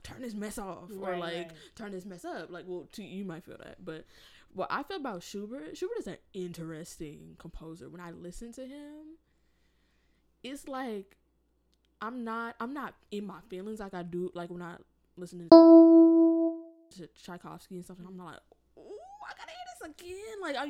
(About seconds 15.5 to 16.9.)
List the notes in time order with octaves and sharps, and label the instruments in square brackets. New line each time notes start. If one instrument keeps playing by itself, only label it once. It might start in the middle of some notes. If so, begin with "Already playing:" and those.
[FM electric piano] E4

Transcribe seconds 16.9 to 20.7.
to Tchaikovsky and stuff. And I'm not like, oh, I gotta hear this again. Like